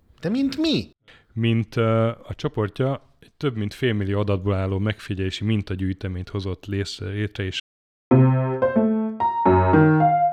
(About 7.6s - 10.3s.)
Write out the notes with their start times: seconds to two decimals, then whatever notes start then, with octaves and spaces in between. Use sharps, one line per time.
8.11 C3
8.62 C5
8.76 A3
9.20 A#5
9.46 F#2
9.73 D#3
10.00 F5